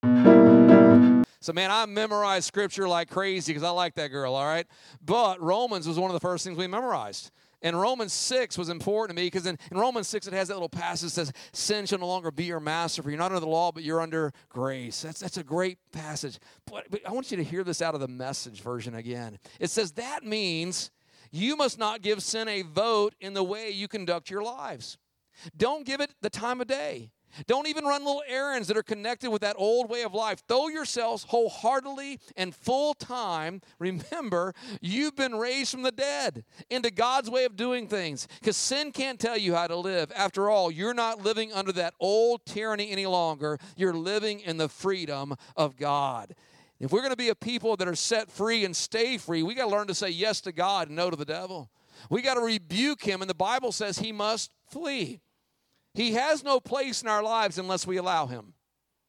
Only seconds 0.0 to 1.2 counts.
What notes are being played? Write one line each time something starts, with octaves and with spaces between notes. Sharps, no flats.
B2
G3 A#3 E4
B2
G3 A#3 E4
B2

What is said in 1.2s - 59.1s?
So, man, I memorized scripture like crazy because I like that girl, all right? But Romans was one of the first things we memorized. And Romans 6 was important to me because in, in, Romans 6 it has that little passage that says, Sin shall no longer be your master, for you're not under the law, but you're under grace. That's, that's a great passage. But, but I want you to hear this out of the message version again. It says, That means you must not give sin a vote in the way you conduct your lives. Don't give it the time of day. Don't even run little errands that are connected with that old way of life. Throw yourselves wholeheartedly and full time. Remember, you've been raised from the dead into God's way of doing things because sin can't tell you how to live. After all, you're not living under that old tyranny any longer. You're living in the freedom of God. If we're going to be a people that are set free and stay free, we got to learn to say yes to God and no to the devil. We got to rebuke him, and the Bible says he must flee. He has no place in our lives unless we allow him.